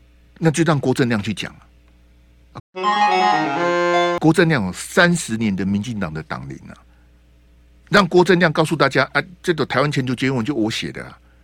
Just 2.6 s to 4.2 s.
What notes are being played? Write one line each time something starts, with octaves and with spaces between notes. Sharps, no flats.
F#3
G#3 C6
C#6
G#3
G#5
F#3 F#5
G#3
D#3
C#3
F3
F5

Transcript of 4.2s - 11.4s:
郭正亮有三十年的民进党的党龄啊，让郭正亮告诉大家啊，这个台湾前途决议文就我写的啊，